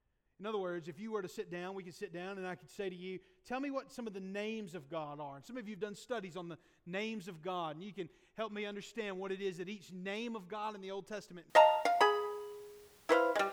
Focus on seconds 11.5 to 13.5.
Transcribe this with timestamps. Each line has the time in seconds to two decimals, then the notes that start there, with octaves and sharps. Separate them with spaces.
11.55 D#5 F5 A5 A#5
11.85 F5
12.01 G#4 B5
13.09 E4 B4 C5 F5
13.35 G3 G#3